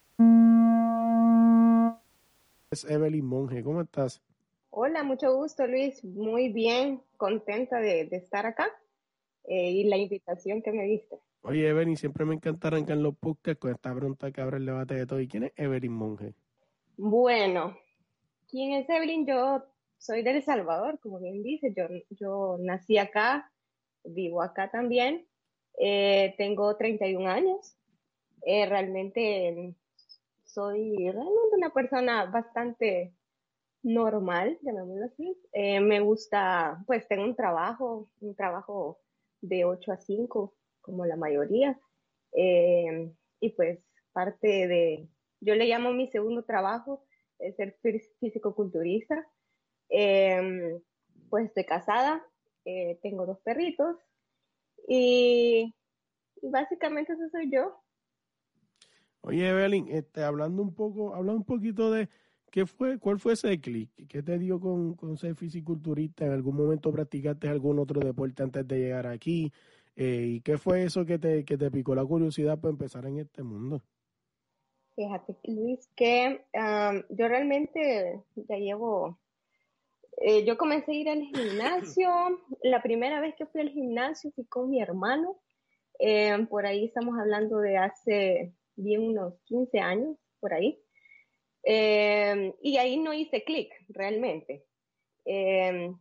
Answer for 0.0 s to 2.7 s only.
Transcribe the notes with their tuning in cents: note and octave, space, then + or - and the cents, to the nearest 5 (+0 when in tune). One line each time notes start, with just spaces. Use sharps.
A#3 -30